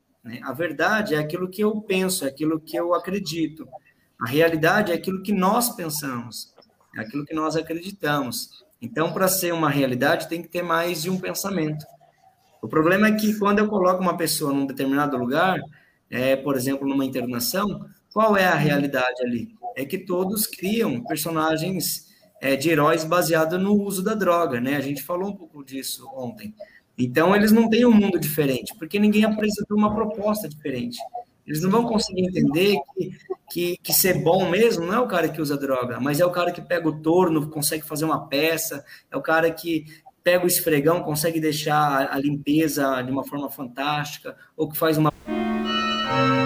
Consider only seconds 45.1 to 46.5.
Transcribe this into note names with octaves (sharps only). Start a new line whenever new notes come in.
A3 D#4 F4 F#4
D#5 E6 F#6
C3 A#4 C#5 G5 A#5 E6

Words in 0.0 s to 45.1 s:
Né? A verdade é aquilo que eu penso, é aquilo que eu acredito. A realidade é aquilo que nós pensamos, é aquilo que nós acreditamos. Então, para ser uma realidade, tem que ter mais de um pensamento. O problema é que quando eu coloco uma pessoa num determinado lugar, é, por exemplo, numa internação, qual é a realidade ali? É que todos criam personagens é, de heróis baseados no uso da droga, né? A gente falou um pouco disso ontem. Então, eles não têm um mundo diferente, porque ninguém apresentou uma proposta diferente. Eles não vão conseguir entender que, que, que, ser bom mesmo não é o cara que usa droga, mas é o cara que pega o torno, consegue fazer uma peça, é o cara que pega o esfregão, consegue deixar a limpeza de uma forma fantástica, ou que faz uma